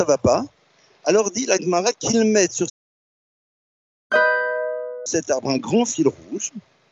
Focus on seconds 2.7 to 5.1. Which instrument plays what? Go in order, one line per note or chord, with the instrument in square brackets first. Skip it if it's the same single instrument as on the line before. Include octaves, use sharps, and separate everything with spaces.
[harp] B4 D#5 G6